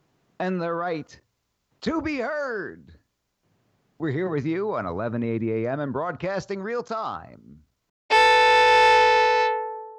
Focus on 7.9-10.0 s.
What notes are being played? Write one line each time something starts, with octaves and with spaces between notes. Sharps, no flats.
A4 B4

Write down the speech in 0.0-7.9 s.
and the right to be heard. We're here with you on 1180 AM and broadcasting real time